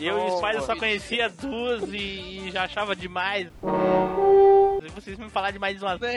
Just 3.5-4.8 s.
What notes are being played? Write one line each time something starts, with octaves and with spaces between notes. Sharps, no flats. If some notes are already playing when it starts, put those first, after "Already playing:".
A2 D#3 F#3
G4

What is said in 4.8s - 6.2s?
E vocês me falaram de mais umas Né?